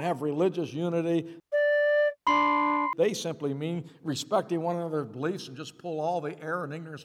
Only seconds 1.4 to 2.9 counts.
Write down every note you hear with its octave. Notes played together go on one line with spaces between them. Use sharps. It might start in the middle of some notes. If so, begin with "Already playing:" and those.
D5
D4 B5 C6 C7